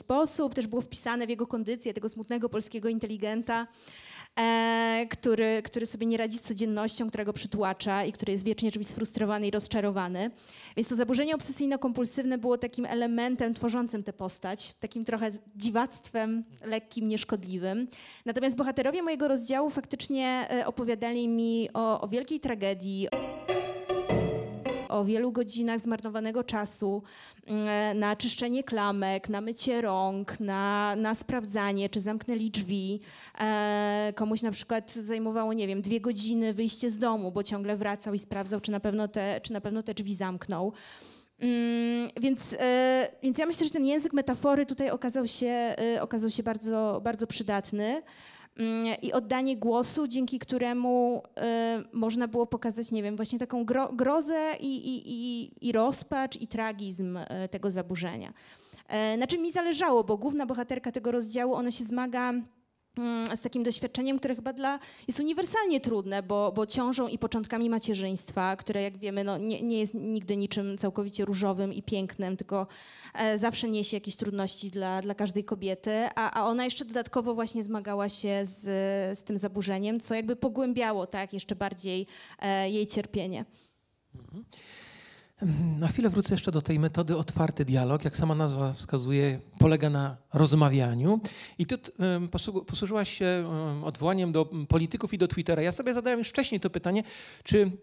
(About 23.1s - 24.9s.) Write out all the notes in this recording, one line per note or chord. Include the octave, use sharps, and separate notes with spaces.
C4 D#4
F#4 D5 E5 F#5 G#5
F#4 D5
A#1 D#2 D3 G#3 E5
C4 B4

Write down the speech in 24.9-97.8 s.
o wielu godzinach zmarnowanego czasu mm, e, na czyszczenie klamek, na mycie rąk, na, na sprawdzanie, czy zamknęli drzwi. E, komuś na przykład zajmowało, nie wiem, dwie dwie godziny wyjście z domu, bo ciągle wracał i sprawdzał, czy na pewno te, czy na pewno te drzwi zamknął. Mm, więc, e, więc ja myślę, że ten język metafory tutaj okazał się, e, okazał się bardzo, bardzo przydatny mm, i oddanie głosu, dzięki któremu e, można było pokazać, nie wiem, właśnie taką gro, grozę i, i, i, i rozpacz i tragizm tego zaburzenia. Na czym mi zależało, bo główna bohaterka tego rozdziału, ona się zmaga z takim doświadczeniem, które chyba dla, jest uniwersalnie trudne, bo, bo ciążą i początkami macierzyństwa, które jak wiemy no, nie, nie jest nigdy niczym całkowicie różowym i pięknym, tylko e, zawsze niesie jakieś trudności dla, dla każdej kobiety, a, a ona jeszcze dodatkowo właśnie zmagała się z, z tym zaburzeniem, co jakby pogłębiało tak jeszcze bardziej e, jej cierpienie. Mhm. Na chwilę wrócę jeszcze do tej metody otwarty dialog. Jak sama nazwa wskazuje, polega na rozmawianiu. I ty posłużyłaś się odwołaniem do polityków i do Twittera. Ja sobie zadałem już wcześniej to pytanie, czy